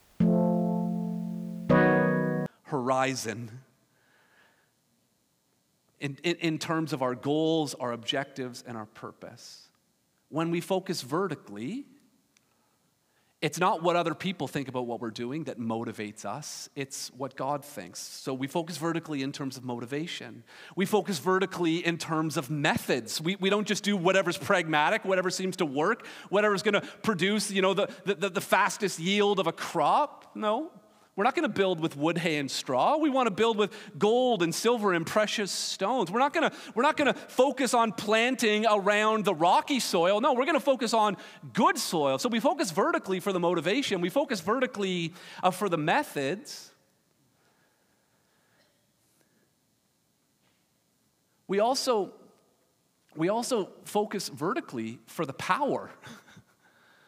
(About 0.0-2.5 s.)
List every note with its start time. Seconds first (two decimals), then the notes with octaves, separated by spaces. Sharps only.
0.20 F3 A3
1.69 D#3 F#3 B3 B4 C#5 D#5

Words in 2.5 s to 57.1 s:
horizon in, in, in, terms of our goals, our objectives, and our purpose. When we focus vertically, it's not what other people think about what we're doing that motivates us, it's what God thinks. So we focus vertically in terms of motivation. We focus vertically in terms of methods. We, we don't just do whatever's pragmatic, whatever seems to work, whatever's going to produce you know, the, the, the fastest yield of a crop. No. We're not going to build with wood, hay, and straw. We want to build with gold and silver and precious stones. We're not going to, we're not going to focus on planting around the rocky soil. No, we're going to focus on good soil. So we focus vertically for the motivation, we focus vertically uh, for the methods. We also, we also focus vertically for the power.